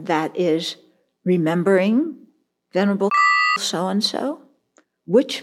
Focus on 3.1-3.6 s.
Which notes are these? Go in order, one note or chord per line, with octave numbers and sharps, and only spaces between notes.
D6 D#6 B6